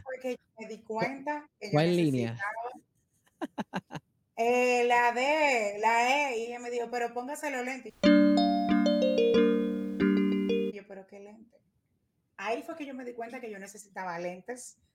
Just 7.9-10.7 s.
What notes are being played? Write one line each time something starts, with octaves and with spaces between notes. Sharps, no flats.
G3 A#3 D4 D5
F5
G3 A#3 D4
D5
C5
A#4
G3 A#3 D4 A#4
G3 A#3 D4 G4
G4
G4
A#4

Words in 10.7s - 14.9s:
Y yo, pero qué lente. Ahí fue que yo me di cuenta que yo necesitaba lentes.